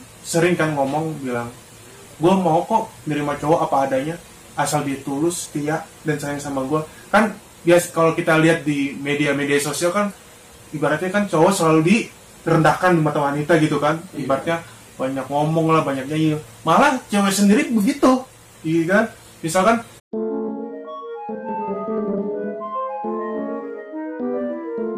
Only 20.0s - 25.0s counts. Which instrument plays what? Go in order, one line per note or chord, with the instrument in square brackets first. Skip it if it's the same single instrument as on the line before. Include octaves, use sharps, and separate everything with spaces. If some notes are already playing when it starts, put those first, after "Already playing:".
[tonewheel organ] A3 [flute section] F4
[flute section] C#4
C#4
A#4
D#5
C#6
A#4
G#5
[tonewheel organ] A3 [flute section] C5
[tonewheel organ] G#3 [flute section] A5
[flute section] G#4
[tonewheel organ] G3
[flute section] E5
[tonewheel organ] A3 [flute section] G4
[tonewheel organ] G#3 [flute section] D4
[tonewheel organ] G3
[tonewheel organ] G#3 [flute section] D4
[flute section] B4
E5
C6
C5
G#5
[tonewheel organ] A3 [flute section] F4
[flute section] D#5
C#4
A#4
G#4
D#5
D#4
B4
[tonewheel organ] B3 [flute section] G4
[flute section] D5
E4
A#4
[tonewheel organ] A3 [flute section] F4